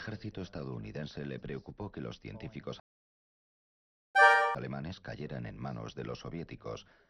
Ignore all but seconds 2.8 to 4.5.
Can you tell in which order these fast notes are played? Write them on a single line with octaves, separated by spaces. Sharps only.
G5 D5 A#4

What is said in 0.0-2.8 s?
ejército estadounidense le preocupó que los científicos